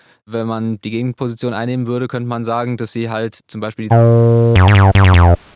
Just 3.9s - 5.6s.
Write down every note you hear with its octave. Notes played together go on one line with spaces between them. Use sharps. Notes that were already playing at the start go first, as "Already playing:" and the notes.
Already playing: A#2
F#2
G#2
G2
G2
F#2
F2